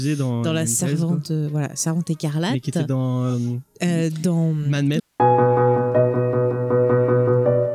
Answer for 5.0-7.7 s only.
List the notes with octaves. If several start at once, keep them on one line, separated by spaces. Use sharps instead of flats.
B2 G#5
B2
B2
B2
B2 D#5
B2
B2
B2
B2
B2
B2
B2
B2 D5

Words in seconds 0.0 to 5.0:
dans, dans la servante, euh, voilà, servante écarlate. Mais qui était dans euh, Euh, dans. Mad Men.